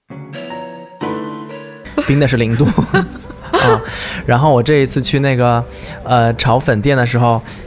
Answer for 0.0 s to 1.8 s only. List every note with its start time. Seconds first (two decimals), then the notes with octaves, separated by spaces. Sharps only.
0.10 D2 C#3 F#3
0.34 F3 B3 E4 C#5
0.50 A#5
1.01 D3 A3 D#4 E4 B4 A#5 C6
1.49 A#4 C#5 B5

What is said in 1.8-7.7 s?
冰的是零度。啊，然后我这一次去那个呃炒粉店的时候，